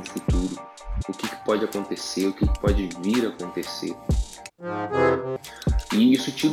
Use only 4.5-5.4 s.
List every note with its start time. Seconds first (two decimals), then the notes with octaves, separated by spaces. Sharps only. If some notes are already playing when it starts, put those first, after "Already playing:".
4.61 G#2 F3
4.90 F2 C3 E3 G#4
5.20 C3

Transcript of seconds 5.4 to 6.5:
E isso tira